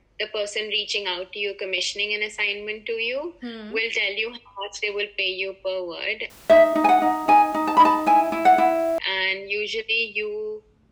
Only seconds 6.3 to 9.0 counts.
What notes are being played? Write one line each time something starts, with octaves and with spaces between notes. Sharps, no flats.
D#4 E5
D#4
G#5
F#5
D#4
D#4 G#5
D#4
A5
B5
D#4
A5
E4 G#5
E4
F#5
E4